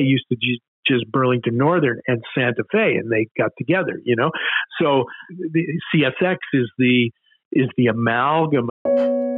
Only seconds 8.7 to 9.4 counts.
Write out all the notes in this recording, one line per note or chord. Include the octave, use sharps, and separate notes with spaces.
B3 C#5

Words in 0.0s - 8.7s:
used to just Burlington Northern and Santa Fe, and they got together. You know, so the CSX is the is the amalgam